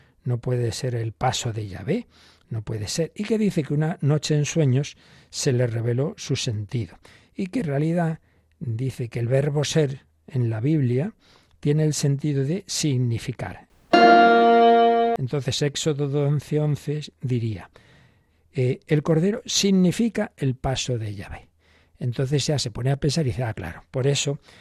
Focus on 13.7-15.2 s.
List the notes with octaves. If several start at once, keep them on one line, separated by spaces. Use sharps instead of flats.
A#3 F4